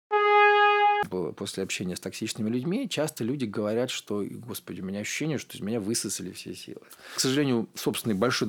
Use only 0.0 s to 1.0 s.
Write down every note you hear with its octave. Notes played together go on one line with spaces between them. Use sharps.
G#4